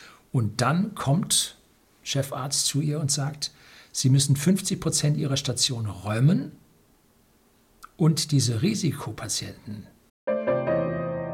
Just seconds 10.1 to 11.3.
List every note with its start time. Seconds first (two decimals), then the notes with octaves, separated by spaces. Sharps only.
10.27 A3 C5 D5
10.47 C3 C5 D5
10.67 E2 C#5 D#5
10.86 E3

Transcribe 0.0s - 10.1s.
und dann kommt Chefarzt zu ihr und sagt, Sie müssen 50 Prozent Ihrer Station räumen und diese Risikopatienten,